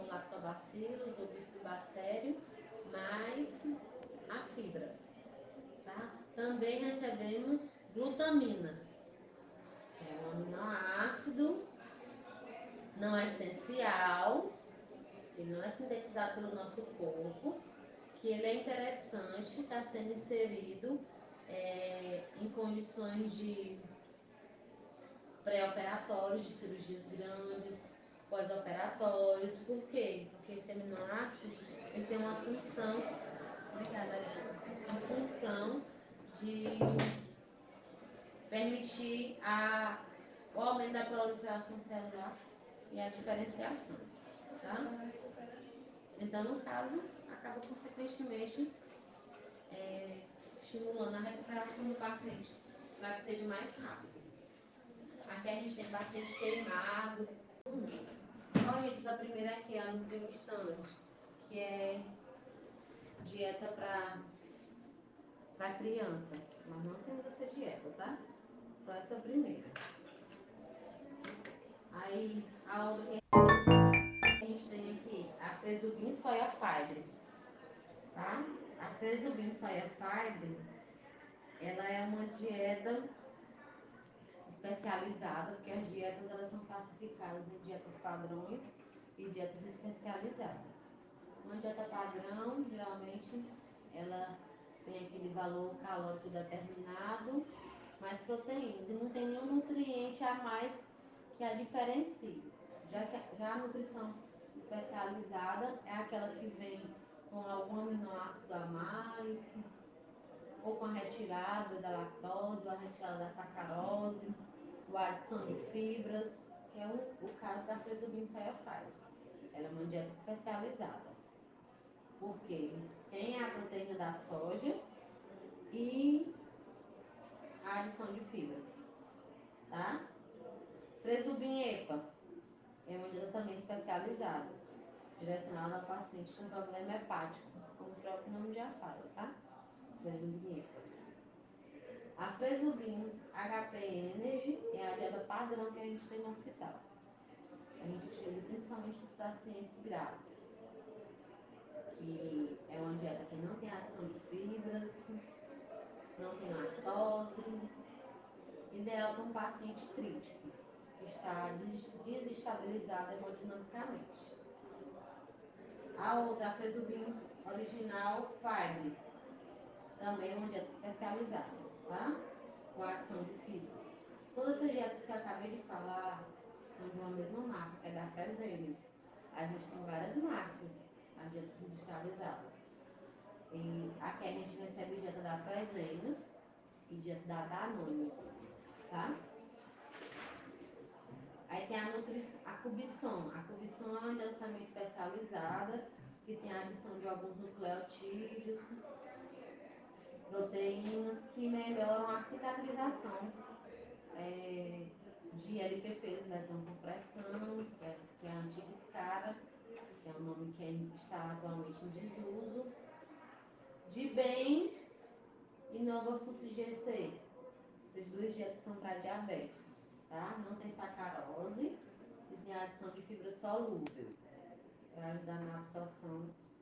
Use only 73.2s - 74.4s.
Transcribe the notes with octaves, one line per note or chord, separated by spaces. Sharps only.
D1 G#3 G#4 D5 A#5 C6
C#6 A6
A1 F7
D7
A6 D7 F7